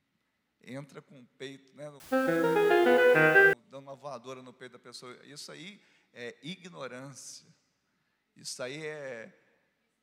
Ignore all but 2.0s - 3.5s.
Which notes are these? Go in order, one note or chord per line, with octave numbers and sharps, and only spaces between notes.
C4
E3
A#4
G#4
F4
B3
B4
D#3
G4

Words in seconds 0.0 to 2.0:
entra com o peito, né,